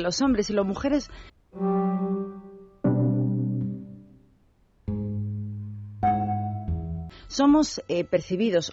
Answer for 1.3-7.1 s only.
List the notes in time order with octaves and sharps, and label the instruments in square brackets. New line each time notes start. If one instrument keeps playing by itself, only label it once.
[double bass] F#3 G3 [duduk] G4
[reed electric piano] B2 G3 C4 D4
[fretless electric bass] G#2
[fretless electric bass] G#2 [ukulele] E4 F#5
[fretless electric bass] E2